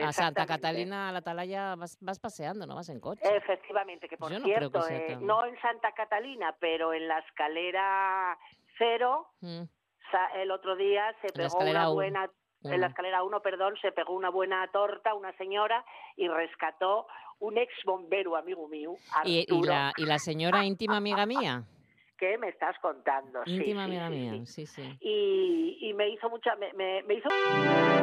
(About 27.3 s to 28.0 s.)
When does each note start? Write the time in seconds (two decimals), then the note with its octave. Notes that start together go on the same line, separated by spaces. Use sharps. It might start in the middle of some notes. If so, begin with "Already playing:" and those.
Already playing: G4 B4
27.47 C#3 E3 G3 D4